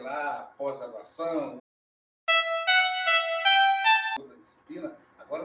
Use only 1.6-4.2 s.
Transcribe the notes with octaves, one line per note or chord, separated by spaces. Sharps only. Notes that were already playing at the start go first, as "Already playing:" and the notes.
E5
F#5
E5
G5
A5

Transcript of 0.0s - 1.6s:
lá pós-graduação,